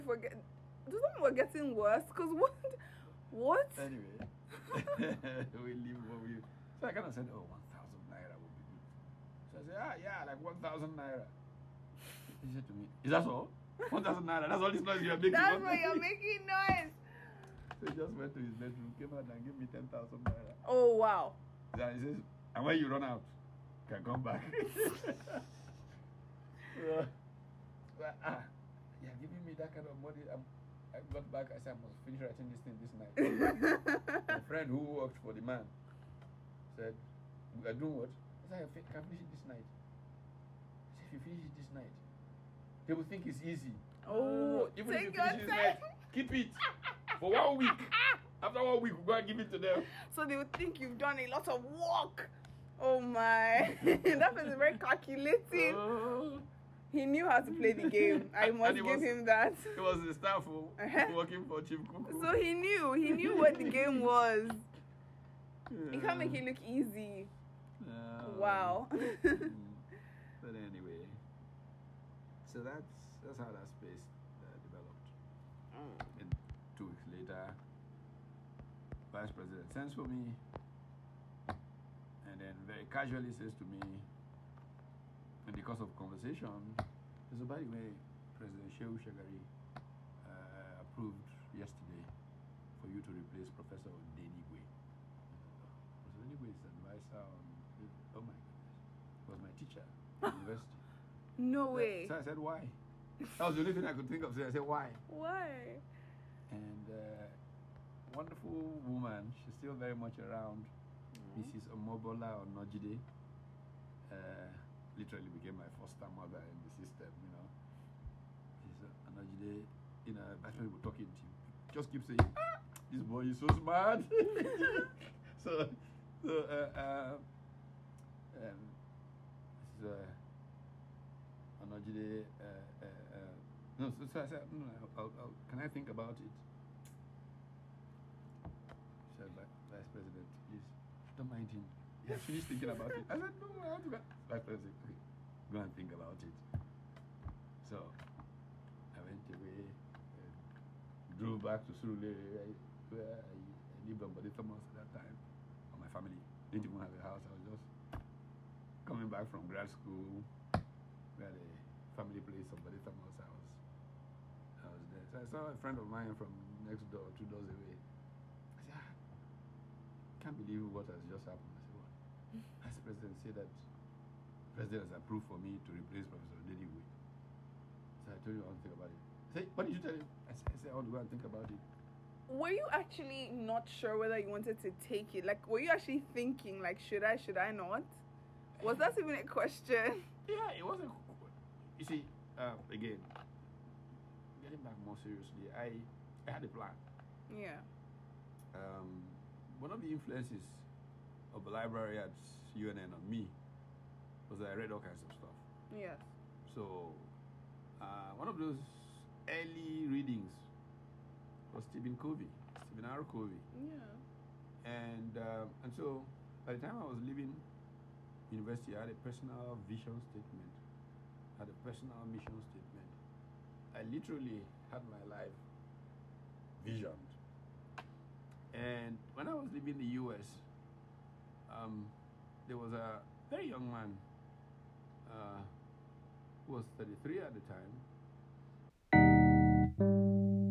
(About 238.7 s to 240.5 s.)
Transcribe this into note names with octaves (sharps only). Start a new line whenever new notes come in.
D#2 B2 G3 D#4 F#5 B6
G#2 G3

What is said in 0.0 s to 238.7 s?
we're getting. Does that mean we're getting worse? Because what? What? Anyway, we leave what we. So I kind of said, oh, 1,000 naira would be good. So I said, ah, yeah, like 1,000 naira. He said to me, is that all? 1,000 naira, that's all this noise you're making. That's why you're making noise. So he just went to his bedroom, came out and gave me 10,000 naira. Oh, wow. Then he says, and when you run out, you can come back. so, but, ah, yeah, giving me that kind of money. I'm, I got back, I said, I must finish writing this thing this night. My friend who worked for the man said, We are doing what? I said, I can finish it this night. I said, If you finish it this night, they will think it's easy. Oh, even if you finish your it night, keep it for one week. After one week, we'll go and give it to them. So they would think you've done a lot of work. Oh my. that was very calculating. Oh. He knew how to play the game. I must give was- him that. He was the staff who Uh-huh. working for Chief Kuku. So he knew. He knew what the game was. yeah. He can't make it look easy. No. Wow. Mm. but anyway, so that's that's how that space uh, developed. And two weeks later, Vice President sends for me, and then very casually says to me, in the course of conversation, said, by the way, President Shehu Shagari uh, approved yesterday for you to replace Professor Denigwe. Professor Denigwe is advisor on, oh my goodness, was my teacher at university. No way. So I said, why? That was the only thing I could think of. So I said, why? Why? And uh, wonderful woman, she's still very much around. Mrs. Omobola Onojide uh, literally became my foster mother in the system, you know. Mrs. Onojide, you know, that's we were talking to you. Just keep saying, ah, this boy is so smart. so, so uh, uh, um, Mrs. Uh, Onojide, uh, uh, uh, no, so, so I said, no, I'll, I'll, can I think about it? She said, "Vi- Vice President, please, don't mind him. He has finished thinking about it. I said, no, I have to go. Vice President, okay, go and think about it. So, I went away, uh, drove back to Surulere, where I, I lived on Bode Thomas at that time, or my family didn't even have a house. I was just coming back from grad school, had a family place on Bode Thomas. I was, I was there. So I saw a friend of mine from next door, two doors away. I said, ah, can't believe what has just happened. I said, what? Vice President said that President has approved for me to replace Professor Denigwe. So I told you I want to think about it. Say, what did you tell him? I said, I said, I want to go and think about it. Were you actually not sure whether you wanted to take it? Like, were you actually thinking, like, should I, should I not? Was that even a question? Yeah, it wasn't. You see, uh, again, getting back more seriously, I, I had a plan. Yeah. um, one of the influences of the library at UNN on me was that I read all kinds of stuff. Yes. So, uh, one of those early readings was Stephen Covey, Stephen R. Covey, Yeah. and uh, and so by the time I was leaving university, I had a personal vision statement, had a personal mission statement. I literally had my life visioned. And when I was leaving the US, um, there was a very young man uh, who was 33 at the time,